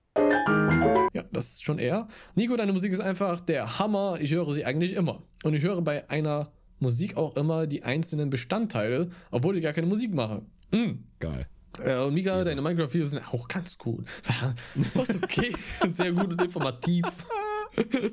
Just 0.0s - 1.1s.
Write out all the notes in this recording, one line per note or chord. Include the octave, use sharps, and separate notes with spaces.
D4 G#4 C5 C#5 D#5
G#5 G6 A6
D#3 G#3 D6 F6
E2 F6 C7
A3 C#5 F5
F#4 B5